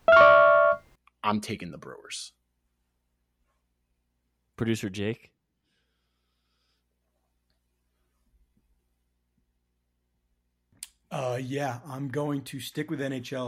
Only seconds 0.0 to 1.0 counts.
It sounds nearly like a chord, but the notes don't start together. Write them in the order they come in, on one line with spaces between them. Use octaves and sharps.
E5 F6 C#6 D5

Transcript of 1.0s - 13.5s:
I'm taking the Brewers. Producer Jake. Uh, yeah, I'm going to stick with NHL.